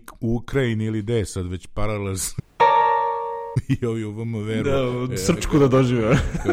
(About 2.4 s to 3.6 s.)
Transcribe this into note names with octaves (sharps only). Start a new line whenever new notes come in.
A#4 C#5 D5 A5 A#5